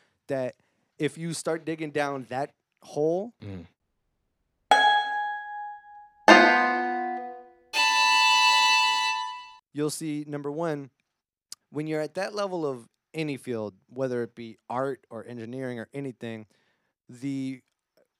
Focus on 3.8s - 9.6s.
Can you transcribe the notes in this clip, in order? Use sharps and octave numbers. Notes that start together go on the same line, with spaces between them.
G#5
B3 F4 C5 A5
A5 B5